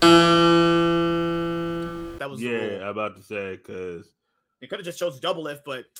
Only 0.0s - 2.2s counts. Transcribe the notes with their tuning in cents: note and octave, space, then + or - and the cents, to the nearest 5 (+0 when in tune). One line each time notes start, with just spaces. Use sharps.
E3 +40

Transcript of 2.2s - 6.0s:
That was yeah. I'm about to say because they could have just chose Doublelift, but